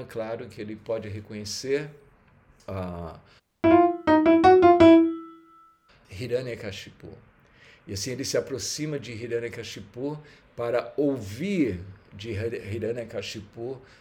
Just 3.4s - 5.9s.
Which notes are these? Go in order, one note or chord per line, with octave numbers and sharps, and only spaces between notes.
E4
F4
D#4
E4
F#4
F4
E4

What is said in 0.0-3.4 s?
claro que ele pode reconhecer uh,